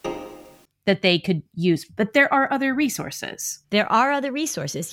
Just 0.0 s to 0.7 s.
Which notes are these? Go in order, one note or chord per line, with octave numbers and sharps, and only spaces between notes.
F3 C4 D#4 G#4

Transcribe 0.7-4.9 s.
that they could use, but there are other resources. There are other resources.